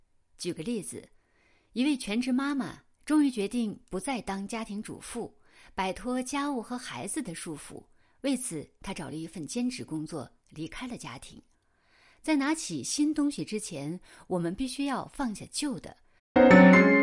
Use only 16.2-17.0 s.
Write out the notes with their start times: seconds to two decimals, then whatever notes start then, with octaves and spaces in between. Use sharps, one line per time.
16.36 B3 C#4 D#4 C5 F#5 A#5
16.50 F#3 C4 D4 F#5 A6 C#7
16.73 G#3 C#4 C6 C7